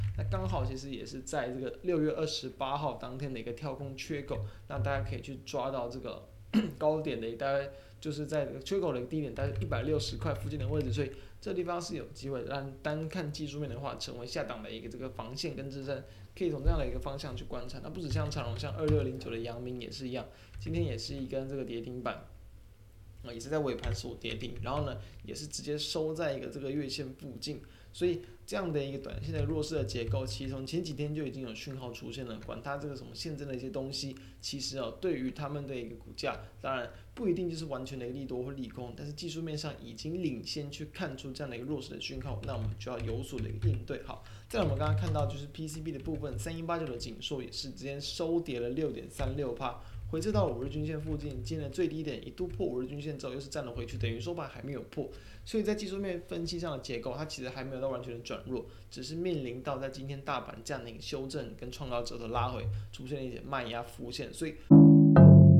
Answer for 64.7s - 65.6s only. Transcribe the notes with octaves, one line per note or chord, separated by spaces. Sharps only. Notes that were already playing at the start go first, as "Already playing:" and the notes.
Already playing: D#3 G#3 C#4 E4
G2 D3 F#3